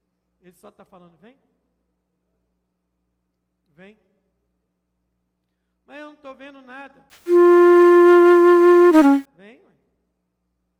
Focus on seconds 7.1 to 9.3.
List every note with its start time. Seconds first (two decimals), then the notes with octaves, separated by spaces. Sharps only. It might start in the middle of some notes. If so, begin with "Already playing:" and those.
7.27 F4
8.93 D#4
9.03 C#4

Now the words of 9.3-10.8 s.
Vem.